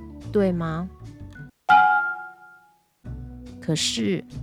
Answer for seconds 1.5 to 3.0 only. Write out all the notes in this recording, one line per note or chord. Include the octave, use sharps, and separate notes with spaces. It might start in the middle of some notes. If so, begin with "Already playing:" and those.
F#5 G#5 F6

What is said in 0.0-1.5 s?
对吗？